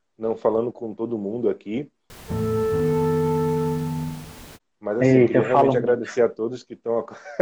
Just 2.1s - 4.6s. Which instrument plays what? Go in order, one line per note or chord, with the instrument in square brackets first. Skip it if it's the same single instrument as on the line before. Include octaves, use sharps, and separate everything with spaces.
[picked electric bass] E2 A2 A3 [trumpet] A4
[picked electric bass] F2 D#3 B3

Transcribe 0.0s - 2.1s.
não falando com todo mundo aqui,